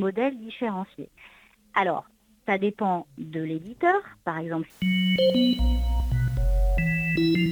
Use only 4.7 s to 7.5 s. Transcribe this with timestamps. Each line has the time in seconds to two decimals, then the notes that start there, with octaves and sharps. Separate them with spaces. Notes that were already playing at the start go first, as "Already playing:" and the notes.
4.82 F#3
5.18 C5
5.34 B3
5.59 A#1
6.12 B2
6.37 F#1
6.78 E3
7.17 E4
7.35 F3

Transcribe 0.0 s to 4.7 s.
modèles différenciés. Alors, ça dépend de l'éditeur. Par exemple,